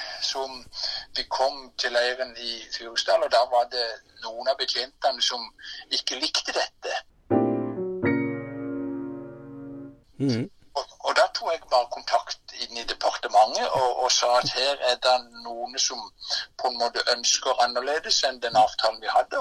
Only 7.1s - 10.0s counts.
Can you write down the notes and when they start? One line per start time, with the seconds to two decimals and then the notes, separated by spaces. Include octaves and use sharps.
7.30 A#2 A3 C4 D4 E4 G4
7.76 F#3
8.02 A#2 C#3 A#4 A#6 C#7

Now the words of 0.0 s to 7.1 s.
som vi kom til leiren i Fyresdal, og da var det noen av betjentene som ikke likte dette.